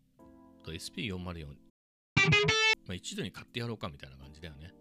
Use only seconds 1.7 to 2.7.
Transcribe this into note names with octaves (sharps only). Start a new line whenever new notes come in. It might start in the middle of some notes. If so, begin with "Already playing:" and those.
G4
G#4
A4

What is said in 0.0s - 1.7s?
と SP404、ま